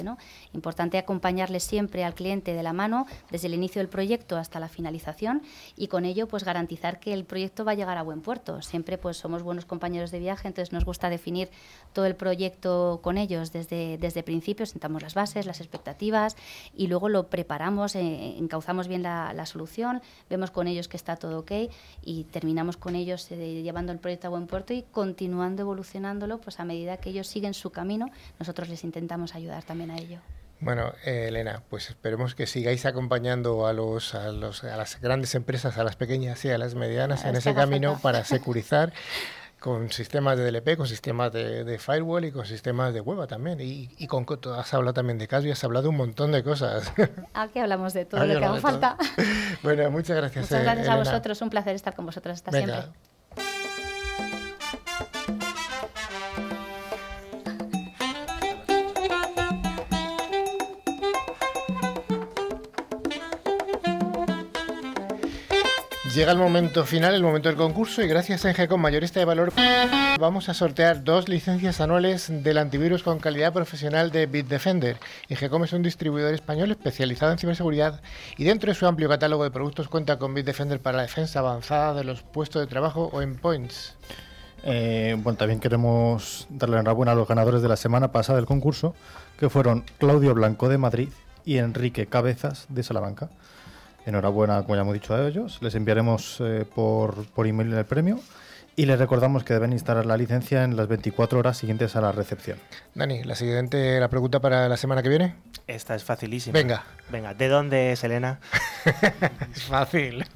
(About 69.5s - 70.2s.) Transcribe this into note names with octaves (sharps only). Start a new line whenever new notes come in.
B3
C#4